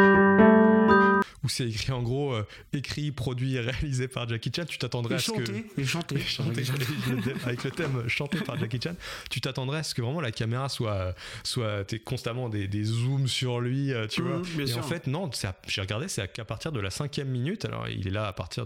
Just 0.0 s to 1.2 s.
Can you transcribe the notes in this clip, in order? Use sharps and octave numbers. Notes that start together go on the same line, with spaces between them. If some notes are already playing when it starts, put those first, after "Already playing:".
Already playing: G3 B5 D6 G6 A#6
G3
A3
G3 B5 D#6 G6